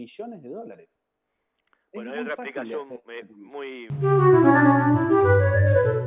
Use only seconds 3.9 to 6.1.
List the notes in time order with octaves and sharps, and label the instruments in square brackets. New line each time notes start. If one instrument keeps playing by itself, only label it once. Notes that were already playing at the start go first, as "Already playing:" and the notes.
Already playing: [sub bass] C#3
[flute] G4
F#4
[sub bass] B2 [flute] E4
[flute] C#4
D4
C#4
D4
[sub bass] A2 [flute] E4
[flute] G4
[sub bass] G2 [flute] B4
[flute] C#5
[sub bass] G2 [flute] D5
[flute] C#5
[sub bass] A2 [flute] B4
[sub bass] B2 [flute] A4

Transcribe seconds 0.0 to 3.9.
millones de dólares. Bueno, hay otra explicación eh, muy,